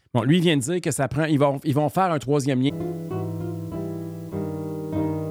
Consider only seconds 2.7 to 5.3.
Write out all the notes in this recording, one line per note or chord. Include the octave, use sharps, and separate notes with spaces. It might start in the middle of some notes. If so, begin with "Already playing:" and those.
Already playing: G2 E3 G#3
F4
G#2 E3 G3 F#4
F4
G#2 E3 G3 E4
G2 D#3 G3
G2 D#3 G3 D#4